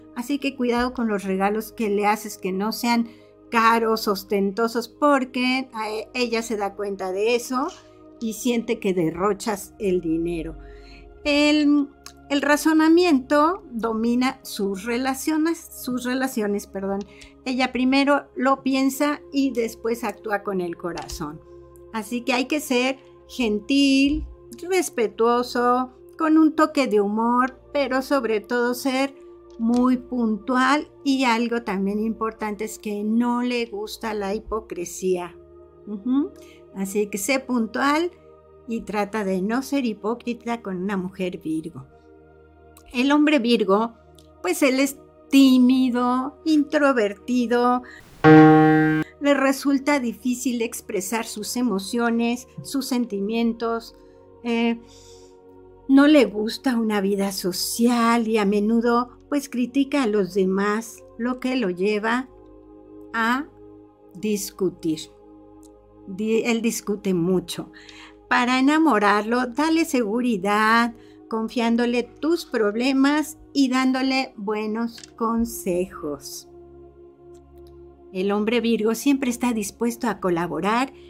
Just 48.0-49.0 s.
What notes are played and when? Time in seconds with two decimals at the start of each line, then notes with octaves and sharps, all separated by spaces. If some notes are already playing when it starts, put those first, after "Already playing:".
48.24 D#3